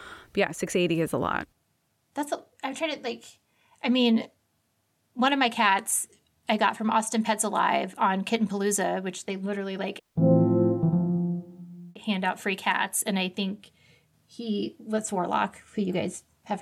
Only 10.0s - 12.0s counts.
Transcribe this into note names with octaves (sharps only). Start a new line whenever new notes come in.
A2 E3 F3 C4
E3
F3